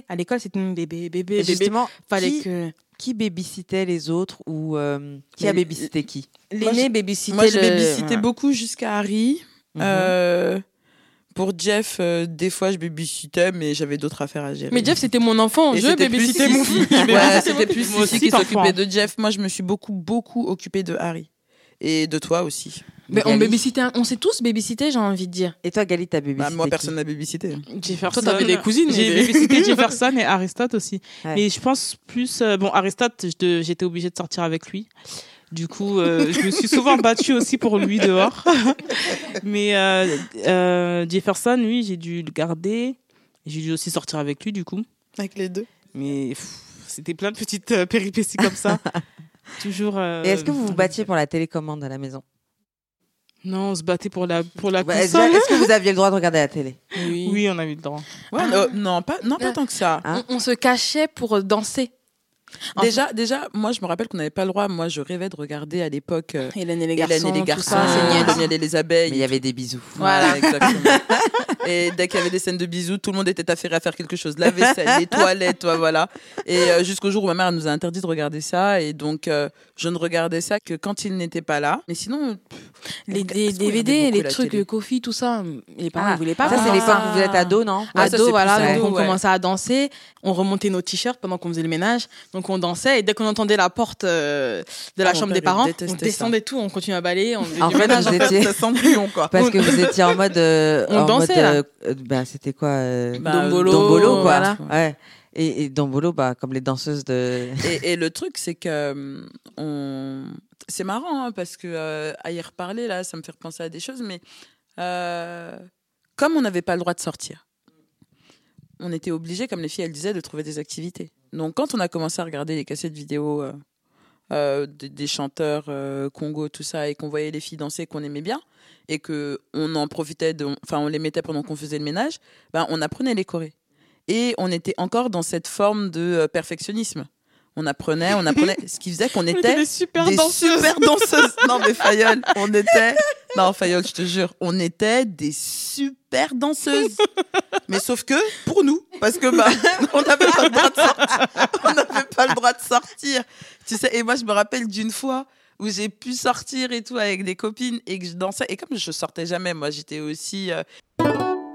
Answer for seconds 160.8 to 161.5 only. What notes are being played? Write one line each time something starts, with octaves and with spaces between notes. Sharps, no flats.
E4
D4
A4
C#4
F#4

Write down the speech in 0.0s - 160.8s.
À l'école, c'était mon bébé, bébé, Et bébé. justement, Fallait qui, que qui babysitait les autres ou euh, qui a babysité qui? L'aîné babysitait Moi, j'ai le- babysité Ouais. beaucoup jusqu'à Harry. Mhm. Euh, pour Jeff, euh, des fois, je babysitais, mais j'avais d'autres affaires à gérer. Mais Jeff, c'était mon enfant. Et je babysitais mon fils. Ouais, c'était plus Moi aussi, qui s'occupait de Jeff. Moi, je me suis beaucoup, beaucoup occupée de Harry. Et de toi aussi. Mais on on s'est tous babysité, j'ai envie de dire. Et toi, Gali, t'as Bah, babysité moi, personne n'a babysité. Jefferson. Toi, t'avais des cousines, J'ai babysité Jefferson et Aristote aussi. Ouais. Mais je pense plus. euh, bon, Aristote, j'étais obligée de sortir avec lui. Du coup, euh, je me suis souvent battue aussi pour lui dehors. Mais euh, euh, Jefferson, lui, j'ai dû le garder. J'ai dû aussi sortir avec lui, du coup. Avec les deux. Mais c'était plein de petites euh, péripéties comme ça. Toujours. euh, Et est-ce que vous vous battiez pour la télécommande à la maison? Non, on se battait pour la, pour la Bah, Est-ce console. est-ce que vous aviez le droit de regarder la télé? Oui. Oui, on a eu le droit. Ouais, euh, non, pas, non, pas tant que ça. Hein On, on se cachait pour danser. Déjà, déjà, moi, je me rappelle qu'on n'avait pas le droit. Moi, je rêvais de regarder à l'époque euh, Hélène et les Hélène garçons. et les garçons, le miel et les abeilles. Mais il y avait des bisous. Voilà, exactement. et dès qu'il y avait des scènes de bisous, tout le monde était affairé à faire quelque chose. La vaisselle, les toilettes, toi, voilà. Et euh, jusqu'au jour où ma mère nous a interdit de regarder ça. Et donc, euh, je ne regardais ça que quand il n'était pas là. Mais sinon, Les, DVD, les trucs, Kofi, tout ça, les parents Ah, ne voulaient pas. ça, c'est l'époque où vous êtes ado, non? Ouais, ado, plus voilà, ado, donc on ouais. commençait à danser, on remontait nos t-shirts pendant qu'on faisait le ménage, donc on dansait et dès qu'on entendait la porte euh, de la Ah, chambre des parents, on ça. descendait tout, on continuait à balayer, on faisait En du fait, ménage. étiez- ça sent bouillon, quoi. Parce que vous étiez en mode. euh, On en dansait, mode, là. euh, euh, bah, c'était quoi euh, Bah, Dombolo, Dombolo, quoi. voilà. Ouais. Et, et Dombolo, bah, comme les danseuses de. Et, le truc, c'est que hum, on... c'est marrant hein, parce que euh, à y reparler là, ça me fait repenser à des choses. Mais euh, comme on n'avait pas le droit de sortir, on était obligé, comme les filles elles disaient, de trouver des activités. Donc quand on a commencé à regarder les cassettes vidéo euh, euh, des, chanteurs euh, Congo, tout ça, et qu'on voyait les filles danser, qu'on aimait bien, et que on en profitait, enfin on les mettait pendant qu'on faisait le ménage, ben on apprenait les chorés. Et on était encore dans cette forme de euh, perfectionnisme. On apprenait, on apprenait, ce qui faisait qu'on On était était des super des danseuses. super danseuses. Non mais Fayol, on était, non Fayol, je te jure, on était des super danseuses. Mais sauf que pour nous, parce que bah on n'avait pas le droit de sortir, on n'avait pas le droit de sortir. Tu sais, et moi je me rappelle d'une fois où j'ai pu sortir et tout avec des copines et que je dansais. Et comme je sortais jamais, moi j'étais aussi euh,